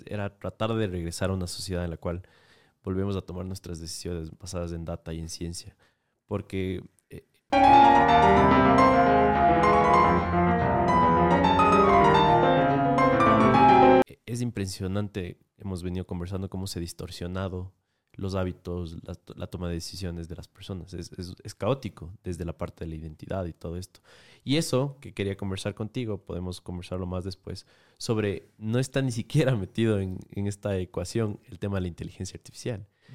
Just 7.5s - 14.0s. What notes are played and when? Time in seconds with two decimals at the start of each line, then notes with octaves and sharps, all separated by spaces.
7.52 C#4 G5
7.64 G#5
7.67 A#2
7.73 A5
7.81 A#3 A#5
7.95 D#2 A#5
8.08 D#2 A5
8.22 G3 A#5
8.37 C3 B5
8.51 C3
8.65 A#3
8.78 C4 C6
8.93 D#2
9.06 G#3
9.21 G#3
9.35 C#2
9.48 E3
9.63 G#3 C6
9.73 C#6
9.77 D#2
9.84 B5
9.90 F3 C6
10.04 F2
10.18 F2
10.33 F3
10.47 A#3
10.61 C2
10.74 F3
10.88 E2 B5
11.03 E2
11.17 F3
11.31 C#4 A#5
11.44 F#2 A5
11.59 G#3 D#6
11.72 G3 D#6
11.84 C#6
11.87 C#2 C6
11.93 B5
12.00 D#3 A#5
12.14 D#4 A5
12.28 A#2
12.43 C4
12.57 C#3
12.71 C#3
12.85 B3
12.98 C4 C6
13.12 A2
13.20 D6
13.26 A3
13.40 C3 C#6
13.54 C3 G#5
13.68 F#3 G5
13.83 C4